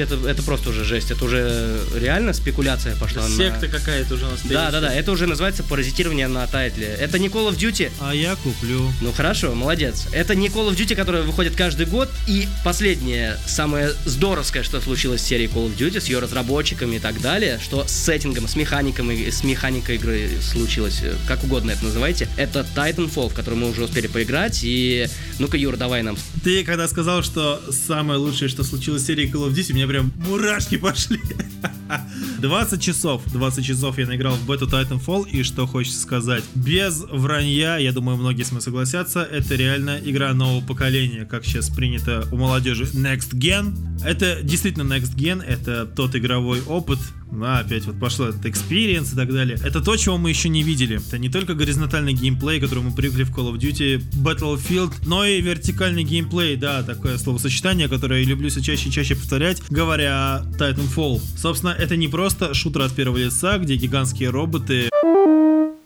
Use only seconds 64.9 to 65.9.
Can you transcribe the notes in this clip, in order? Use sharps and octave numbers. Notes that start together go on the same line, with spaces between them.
D5
E4
G4
D#4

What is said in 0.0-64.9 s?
это, это просто уже жесть. Это уже реально спекуляция пошла на... Секта какая-то уже настоящая. Да, да, да. Это уже называется паразитирование на тайтле. Это не Call of Duty. А я куплю. Ну хорошо, молодец. Это не Call of Duty, которая выходит каждый год. И последнее, самое здоровское, что случилось с серией Call of Duty, с ее разработчиками и так далее, что с сеттингом, с механиками, с механикой игры случилось, э, как угодно это называйте, это Titanfall, в который мы уже успели поиграть. И ну-ка, Юр, давай нам Ты когда сказал, что самое лучшее, что случилось в серии Call of Duty, у меня прям мурашки пошли. 20 часов, 20 часов я наиграл в бету Titanfall, и что хочется сказать, без вранья, я думаю, многие с мной согласятся, это реально игра нового поколения, как сейчас принято у молодежи Next Gen. Это действительно Next Gen, это тот игровой опыт, а, опять вот пошло этот experience и так далее. Это то, чего мы еще не видели. Это не только горизонтальный геймплей, который мы привыкли в Call of Duty Battlefield, но и вертикальный геймплей, да, такое словосочетание, которое я люблю все чаще и чаще повторять, говоря о Titanfall. Собственно, это не просто шутер от первого лица, где гигантские роботы